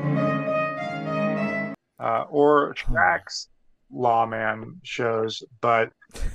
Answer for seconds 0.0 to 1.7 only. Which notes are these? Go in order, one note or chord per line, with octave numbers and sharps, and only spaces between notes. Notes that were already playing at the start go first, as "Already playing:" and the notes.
Already playing: D3 F3 G#3 C#4
D#5
D#5
D#3 G#3 C#4 F5
D#5
E5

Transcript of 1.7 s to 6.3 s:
uh, or tracks Lawman shows, but